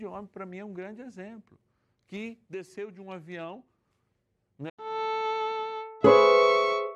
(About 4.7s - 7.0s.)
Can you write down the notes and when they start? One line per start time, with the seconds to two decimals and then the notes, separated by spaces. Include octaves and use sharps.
4.83 A4
6.04 G#4 B4 C5 E5 C#6